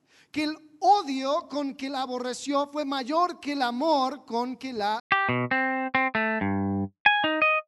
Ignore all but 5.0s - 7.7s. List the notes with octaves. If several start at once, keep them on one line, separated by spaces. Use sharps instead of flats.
G4
B2
C4
C4
A3
G2
G#5
D#4
D#5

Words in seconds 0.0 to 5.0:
que el odio con que la aborreció fue mayor que el amor con que la